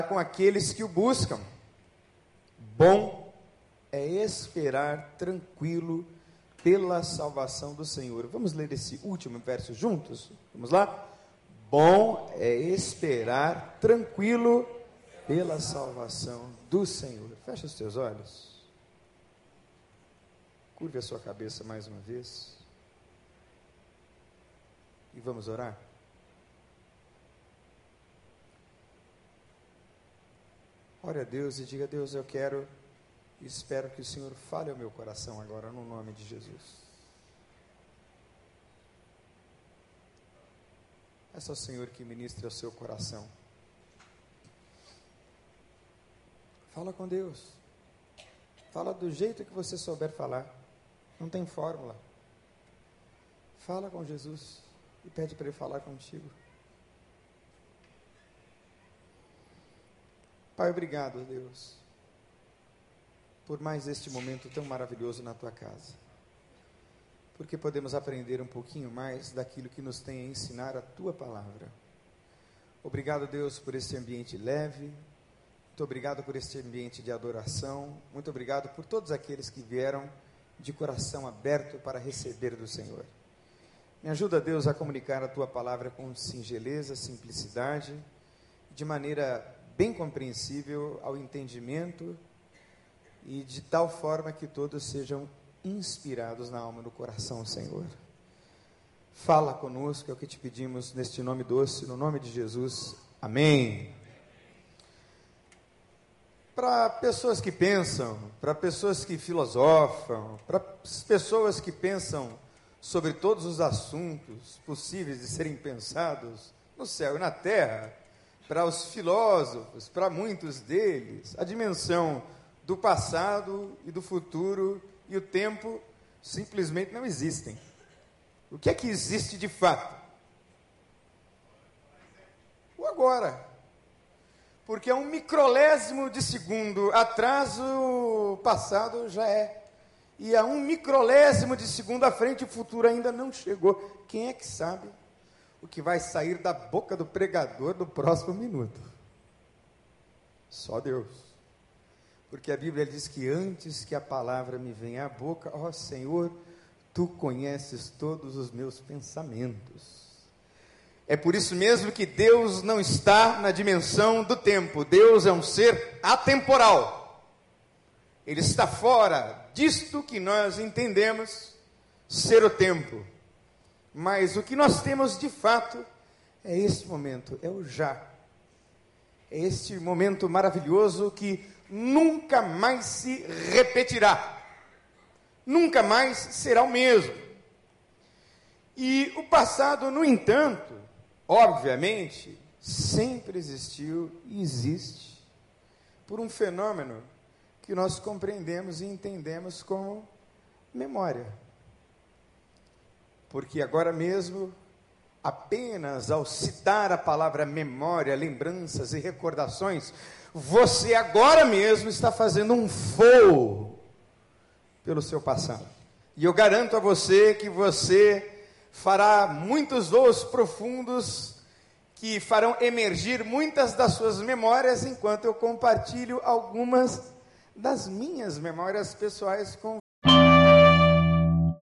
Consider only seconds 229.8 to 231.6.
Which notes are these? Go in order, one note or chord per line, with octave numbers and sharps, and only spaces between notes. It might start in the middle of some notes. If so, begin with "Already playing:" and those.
E2 C4 D5 C6